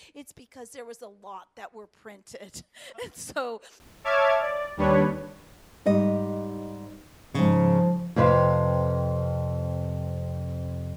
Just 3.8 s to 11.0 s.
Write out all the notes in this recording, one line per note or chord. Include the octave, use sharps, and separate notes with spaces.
C#5 E5 A5 D6 F6 G#6
D5
D#2 G3 D4 B4 C#5
G#2 G3 D#5
G#2 C#3 F3
F2 C3 B4 C5 F5